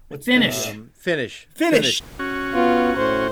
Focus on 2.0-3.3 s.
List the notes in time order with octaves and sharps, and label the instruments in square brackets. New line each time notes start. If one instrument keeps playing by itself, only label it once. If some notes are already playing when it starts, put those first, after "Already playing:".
[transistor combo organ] C#4 F#4
[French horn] B3 [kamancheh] F4
[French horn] A2 [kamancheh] C5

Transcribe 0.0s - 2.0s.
What's the- Finish. Um, finish. Finish.